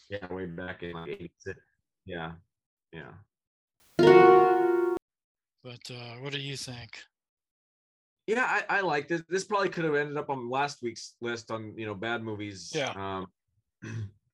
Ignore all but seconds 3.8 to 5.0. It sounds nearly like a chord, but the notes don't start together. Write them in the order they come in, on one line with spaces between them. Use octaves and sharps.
F4 A#4 F#4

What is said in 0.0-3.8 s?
yeah. Way back in like 86. Yeah. Yeah.